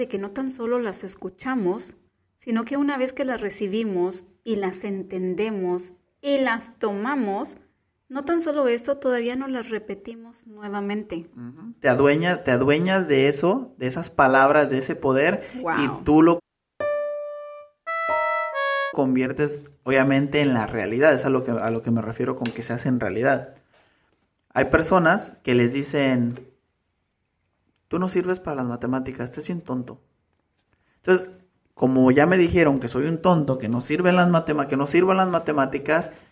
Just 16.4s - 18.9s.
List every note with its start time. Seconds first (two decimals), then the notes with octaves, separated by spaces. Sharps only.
16.80 D5
17.87 E5
18.09 D#5 A#5
18.54 C#5